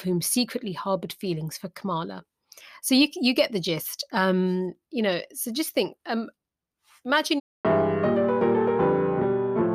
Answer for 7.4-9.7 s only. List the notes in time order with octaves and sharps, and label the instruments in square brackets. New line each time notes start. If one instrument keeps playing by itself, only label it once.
[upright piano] G2 E3 G#3 E5
A#2 G3 D#5
D5
B4
A#2 G3 A#4
A4
A#4
F2 D3 G3 B4
B2 G3
A2 F3 A3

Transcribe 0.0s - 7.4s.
whom secretly harbored feelings for Kamala. So you you get the gist. Um, you know, so just think. Um, imagine